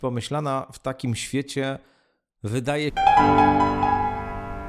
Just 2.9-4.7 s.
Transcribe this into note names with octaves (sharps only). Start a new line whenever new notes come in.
G5
G#5
G2 D3 G3 B3 B5
G#5
B5
G#5